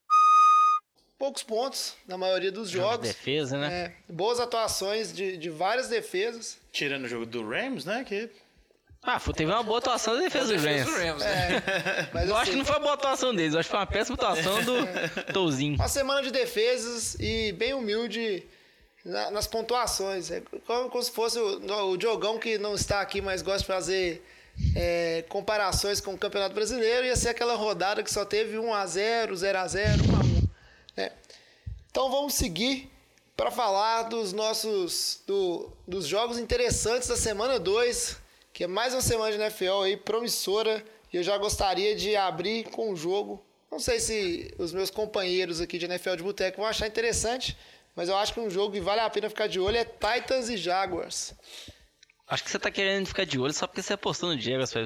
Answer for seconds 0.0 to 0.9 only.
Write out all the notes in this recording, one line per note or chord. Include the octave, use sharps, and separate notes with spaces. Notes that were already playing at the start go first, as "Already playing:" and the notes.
D#6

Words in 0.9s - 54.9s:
poucos pontos na maioria dos jogos. defesa, né? É, boas atuações de, de várias defesas. Tirando o jogo do Rams, né? Que Ah, foi- teve uma boa atuação da defesa do Rams. do Rams, né? Mas, Eu acho assim, que não foi uma boa atuação deles, eu acho que foi uma péssima atuação do Touzinho. Uma semana de defesas e bem humilde na- nas pontuações. É como, como se fosse o, o Diogão que não está aqui, mas gosta de fazer é, comparações com o Campeonato Brasileiro. Ia ser aquela rodada que só teve 1x0, 0x0, 1x1. né? Então vamos seguir para falar dos nossos do- dos jogos interessantes da semana 2, que é mais uma semana de NFL aí promissora. E eu já gostaria de abrir com um jogo. Não sei se os meus companheiros aqui de NFL de Boteco vão achar interessante, mas eu acho que um jogo que vale a pena ficar de olho é Titans e Jaguars. Acho que você tá querendo ficar de olho só porque você apostou no Jaguars para